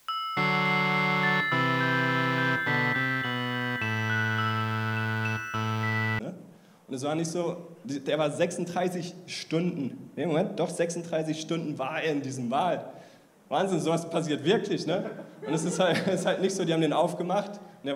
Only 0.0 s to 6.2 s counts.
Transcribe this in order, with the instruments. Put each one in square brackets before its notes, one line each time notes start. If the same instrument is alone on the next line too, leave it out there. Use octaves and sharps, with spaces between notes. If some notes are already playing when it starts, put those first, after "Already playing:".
[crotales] E6
[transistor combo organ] D3 F#3 [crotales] C7
[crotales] C7
C7
A6
[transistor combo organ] C3 E3 [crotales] E6
[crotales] G6
E6
G6
[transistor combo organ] B2 D3 [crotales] B6
[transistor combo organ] C3 [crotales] G6
[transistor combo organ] B2 [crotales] F#7
[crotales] G6
[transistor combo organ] A2 [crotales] E7
[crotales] F#6
E6
E6
E7
E7
[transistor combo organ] A2 [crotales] E6
[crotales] B6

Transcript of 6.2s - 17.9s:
Ne? Und es war nicht so, der war 36 Stunden, nee, Moment, doch 36 Stunden war er in diesem Wal. Wahnsinn, sowas passiert wirklich, ne? Und es ist halt, es ist halt nicht so, die haben den aufgemacht und er